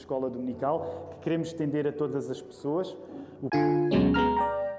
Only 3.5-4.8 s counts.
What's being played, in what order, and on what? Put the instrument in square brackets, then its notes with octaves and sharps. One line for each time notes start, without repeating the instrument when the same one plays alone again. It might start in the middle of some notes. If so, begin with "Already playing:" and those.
[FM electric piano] D3 F4 G#5
D2 B2 F#3 G#3 C#4
G#3 B3 A#5 F6
D5 G5 A#5